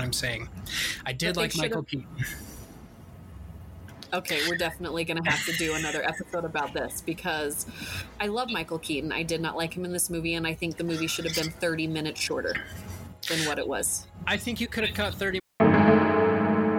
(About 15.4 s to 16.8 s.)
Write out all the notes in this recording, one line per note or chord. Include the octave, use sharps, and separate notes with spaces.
G#1 F#2 D#3 A3
G#3
A3